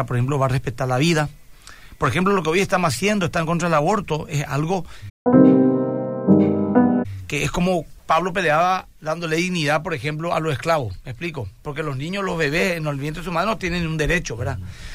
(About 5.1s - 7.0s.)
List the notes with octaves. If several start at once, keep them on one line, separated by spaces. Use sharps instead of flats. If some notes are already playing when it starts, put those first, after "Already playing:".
B3
C3 D#3 G3 A#3 C4
G2 D#3 G#3
B3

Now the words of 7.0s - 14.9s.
que es como Pablo peleaba dándole dignidad, por ejemplo, a los esclavos. ¿Me explico? Porque los niños, los bebés en el vientre de no tienen un derecho, ¿verdad?